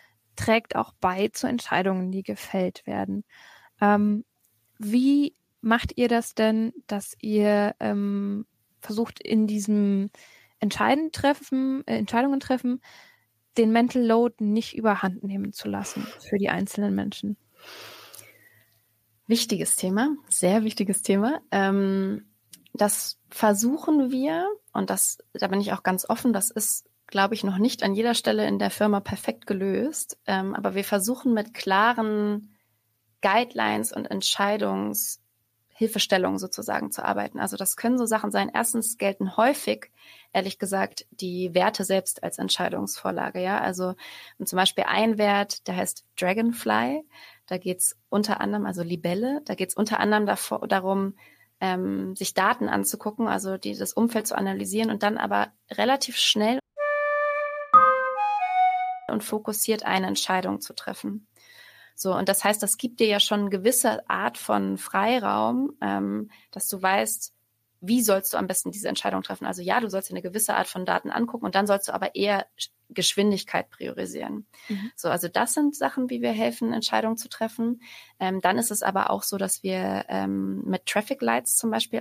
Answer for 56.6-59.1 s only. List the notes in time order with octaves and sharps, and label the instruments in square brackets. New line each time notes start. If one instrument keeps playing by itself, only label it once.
[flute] D5
[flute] C5 [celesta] D#6
[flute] G#5
F#5